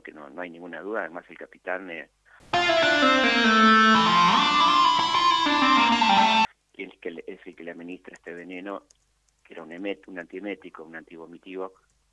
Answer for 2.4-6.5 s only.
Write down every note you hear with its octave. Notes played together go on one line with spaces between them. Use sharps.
F4
E4
D4
C4
A#3
A3
E3
F3
D4
E4
F4
E4
E4
F4
E4
D4
C4
A#3
A#3
A3
G3
A3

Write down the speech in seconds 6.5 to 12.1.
es, el que le, es el que le administra este veneno, que era un emet, un antiemético, un antivomitivo,